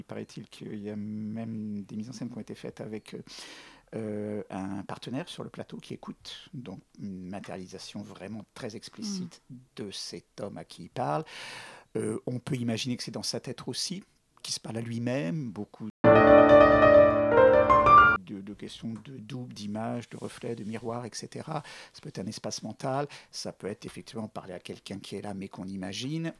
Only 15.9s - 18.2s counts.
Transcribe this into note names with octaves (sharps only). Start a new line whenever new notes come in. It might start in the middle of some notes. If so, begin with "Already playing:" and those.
A2 A3 D4 D5
D#5
D5
D#5
D5
D#5
D5
D#5
D5
A#4
C5
D5
C6
D6
F6